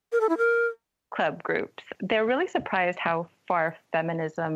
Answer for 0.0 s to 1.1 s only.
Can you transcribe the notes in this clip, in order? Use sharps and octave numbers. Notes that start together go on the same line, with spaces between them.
A#4
A4
E4
A#4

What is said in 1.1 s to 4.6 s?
club groups, they're really surprised how far feminism